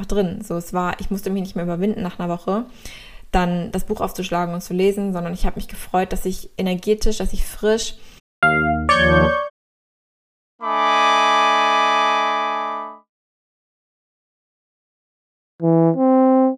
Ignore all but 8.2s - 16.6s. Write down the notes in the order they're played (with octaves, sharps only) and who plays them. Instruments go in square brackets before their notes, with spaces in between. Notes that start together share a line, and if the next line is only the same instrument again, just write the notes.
[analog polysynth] D#2 [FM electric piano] F5
[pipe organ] D#2 F3 [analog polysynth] C#5 C#6 G6 [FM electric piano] D5
[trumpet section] A3 D4 D#5 G#5 B5 D6
[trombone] E3
C4